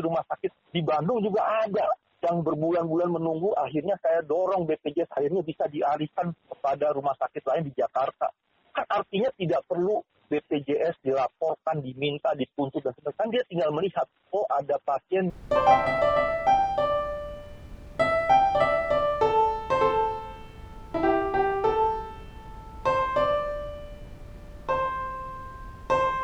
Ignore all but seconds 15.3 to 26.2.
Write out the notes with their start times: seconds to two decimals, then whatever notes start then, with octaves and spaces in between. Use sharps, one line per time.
15.51 D5
15.56 C5
15.67 G5
15.71 E5
15.86 E5
16.02 D5
16.16 E5
16.47 G5
16.78 D5
17.99 E5
18.29 G5
18.55 D5
18.60 E5
18.90 D5
19.21 A4
19.70 C5
19.81 A4
20.94 E4
21.03 G4
21.34 G4
21.64 A4
22.85 C5
23.16 D5
24.69 C5
25.90 C5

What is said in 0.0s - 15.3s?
rumah sakit di Bandung juga ada yang berbulan-bulan menunggu, akhirnya saya dorong BPJS akhirnya bisa dialihkan kepada rumah sakit lain di Jakarta. Kan artinya tidak perlu BPJS dilaporkan, diminta, dituntut, dan sebagainya. Kan dia tinggal melihat, oh ada pasien